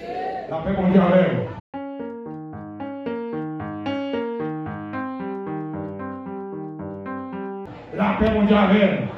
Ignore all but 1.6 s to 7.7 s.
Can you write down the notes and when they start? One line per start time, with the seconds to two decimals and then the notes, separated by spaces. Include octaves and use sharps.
1.74 C#4
1.99 A#3
2.26 D#3
2.53 G#2
2.80 C#4
3.06 A#3
3.33 D#3
3.60 G#2
3.86 C#4
4.13 A#3
4.40 D#3
4.66 G#2
4.93 C4
5.20 G3
5.47 D#3
5.73 G2
5.99 C4
6.26 G3
6.52 D#3
6.79 G2
7.06 C4
7.33 G3